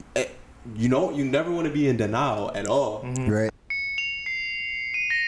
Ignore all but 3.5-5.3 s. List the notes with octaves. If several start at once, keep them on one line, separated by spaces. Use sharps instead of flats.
C#7
F7
C7
D#7
A#6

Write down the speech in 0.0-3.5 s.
eh, you know, you never want to be in denial at all. Right.